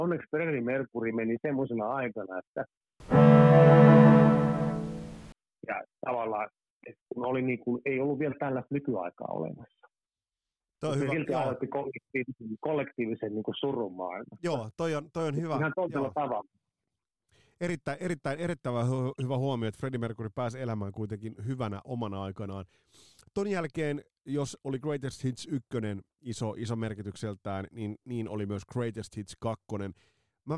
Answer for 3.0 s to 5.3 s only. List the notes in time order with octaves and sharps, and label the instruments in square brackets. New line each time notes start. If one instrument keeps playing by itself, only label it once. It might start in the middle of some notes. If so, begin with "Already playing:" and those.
[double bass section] D3 E3 A3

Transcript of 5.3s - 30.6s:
ja tavallaan, että kun oli niin kuin, ei ollut vielä tällaista nykyaikaa olemassa. Toi on hyvä. Silti aloitti kollektiivisen, kollektiivisen niin surun maailman. Joo, toi on, toi on hyvä. Ihan toisella tavalla. Erittäin, erittäin, erittäin hyvä huomio, että Freddie Mercury pääsi elämään kuitenkin hyvänä omana aikanaan. Ton jälkeen, jos oli Greatest Hits 1 iso, iso merkitykseltään, niin, niin oli myös Greatest Hits 2. Mä